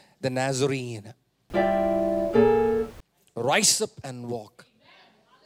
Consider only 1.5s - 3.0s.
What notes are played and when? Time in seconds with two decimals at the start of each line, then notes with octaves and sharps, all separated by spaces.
1.54 G3 E4 F4 D5 E5 G5
2.33 A#2 A#3 G#4 A4 D5 G#5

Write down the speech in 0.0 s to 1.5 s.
the Nazarene,